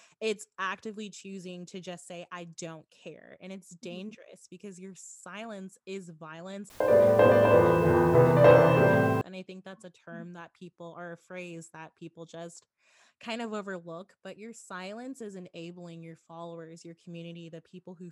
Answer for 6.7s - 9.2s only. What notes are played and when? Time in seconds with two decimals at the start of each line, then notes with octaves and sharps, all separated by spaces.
6.80 C5
6.88 A2 G3 B3 D5
7.19 A2 G3 B3 C5
7.32 D5
7.45 C5
7.50 F2 E3 B3
7.82 F2 E3 B3
8.13 C3 E3 B3
8.37 D5
8.44 C3 E3 B3 C5
8.76 A2 G3 C4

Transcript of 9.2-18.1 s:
And I think that's a mm-hmm. term that people or a phrase that people just kind of overlook, but your silence is enabling your followers, your community, the people who